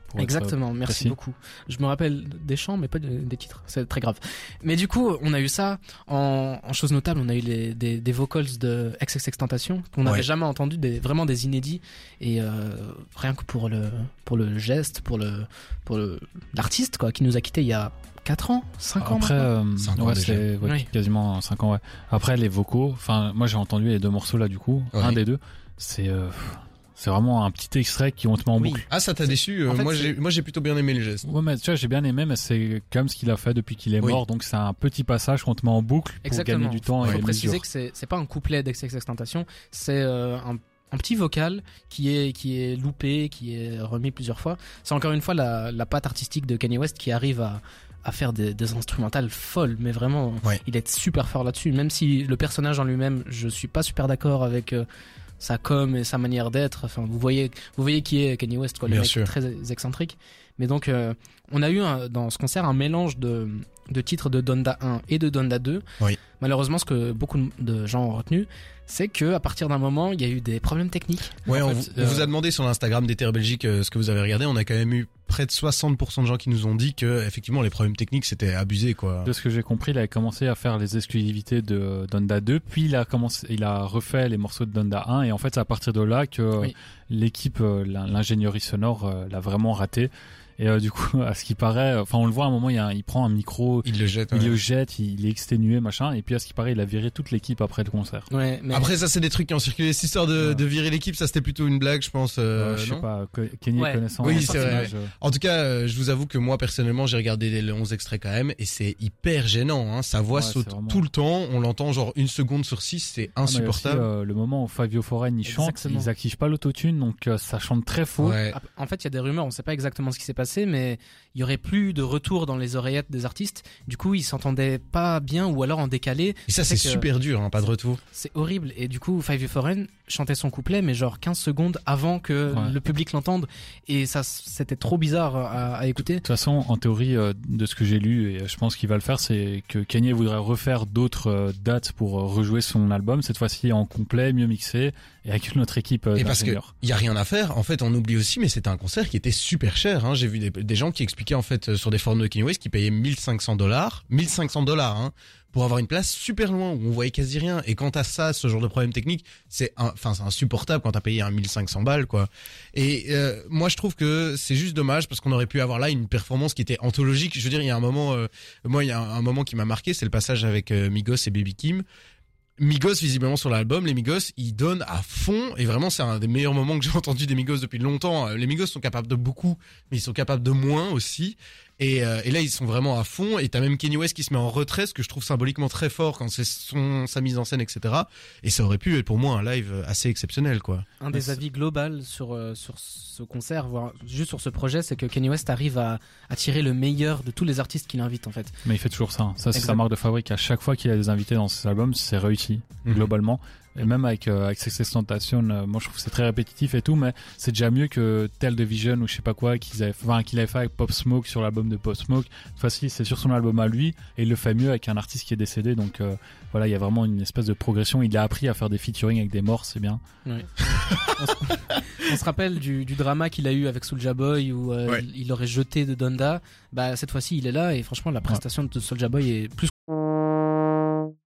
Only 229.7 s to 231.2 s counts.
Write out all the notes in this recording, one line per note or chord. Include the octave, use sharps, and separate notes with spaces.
D#3